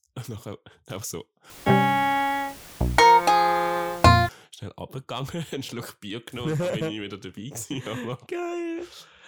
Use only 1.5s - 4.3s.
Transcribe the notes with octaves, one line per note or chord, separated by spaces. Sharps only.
G2 C3 G3 C#4
B1
F3 A#4 C#7
G#4
F2 A#2 F4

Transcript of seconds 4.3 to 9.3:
schnell runtergegangen, einen Schluck Bier genommen und dann bin ich wieder dabei gewesen. Aber, Geil.